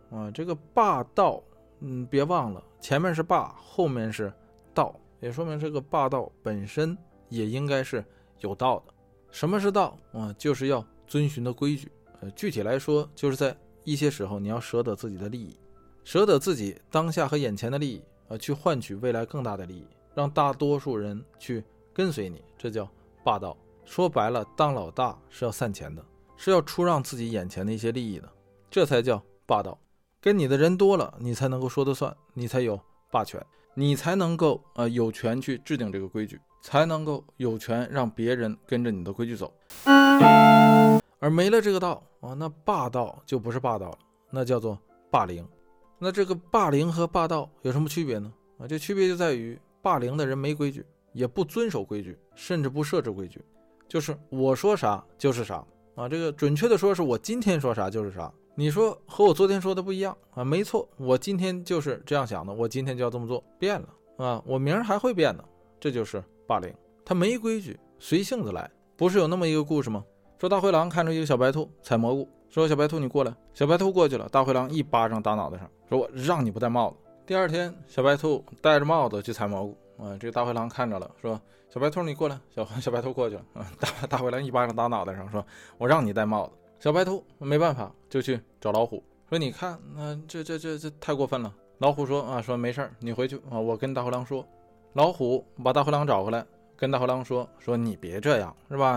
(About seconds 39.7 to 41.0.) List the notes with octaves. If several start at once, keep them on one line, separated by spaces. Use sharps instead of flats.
C#4 F#6
D3 A3 A4 F5